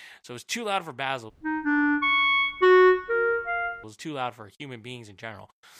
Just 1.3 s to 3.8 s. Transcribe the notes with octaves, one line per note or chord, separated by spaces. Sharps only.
D#4
D4
C#6
F#4
A#4
F5